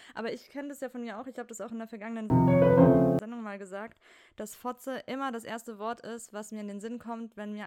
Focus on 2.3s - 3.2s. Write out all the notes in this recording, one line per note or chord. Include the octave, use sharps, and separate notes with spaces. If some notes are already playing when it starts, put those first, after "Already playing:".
Already playing: F2 C3 D#3
C#5
B4
C#3 F3 A3 C4 C5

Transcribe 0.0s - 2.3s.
aber ich kenne das ja von mir auch, ich habe das auch in der vergangenen